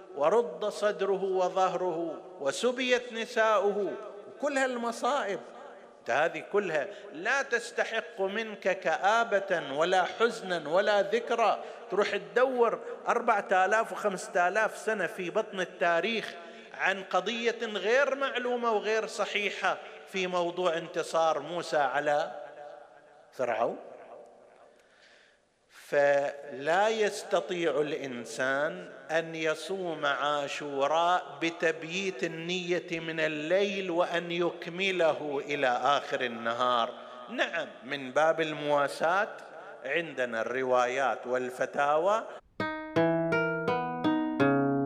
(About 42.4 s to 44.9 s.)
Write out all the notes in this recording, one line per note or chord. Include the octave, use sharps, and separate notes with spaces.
D#4
E3
A#4
B3
D#4
C#3